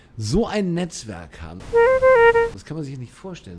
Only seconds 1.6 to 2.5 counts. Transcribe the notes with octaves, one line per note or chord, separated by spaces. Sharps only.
A#4
C5
C5
A#4
A#4